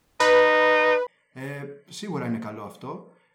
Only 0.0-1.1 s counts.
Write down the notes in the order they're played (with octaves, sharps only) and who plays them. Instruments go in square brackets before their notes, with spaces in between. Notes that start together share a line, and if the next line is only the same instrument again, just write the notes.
[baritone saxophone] D#4 [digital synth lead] B4